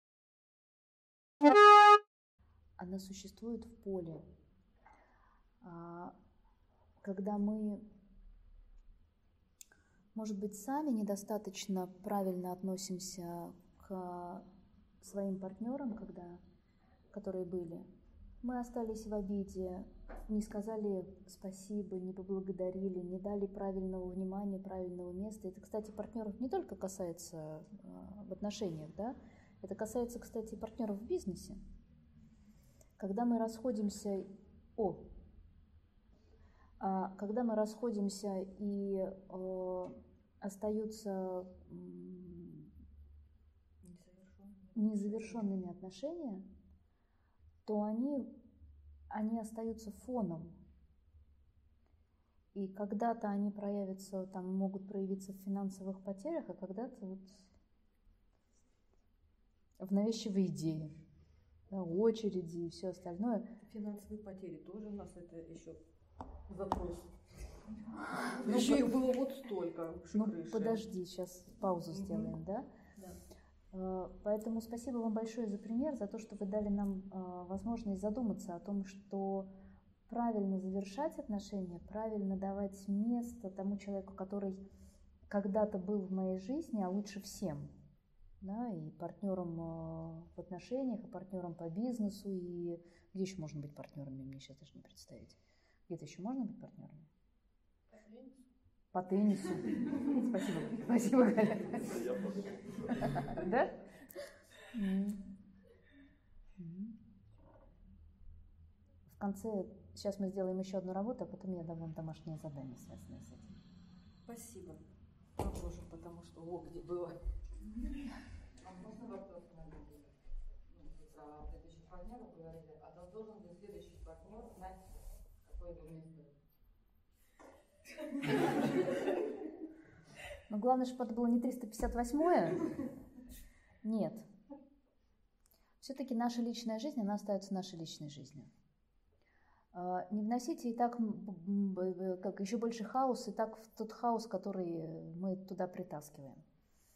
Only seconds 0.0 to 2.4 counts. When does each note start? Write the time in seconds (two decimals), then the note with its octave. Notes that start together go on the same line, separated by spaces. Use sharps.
1.43 D4
1.49 C4
1.54 G#4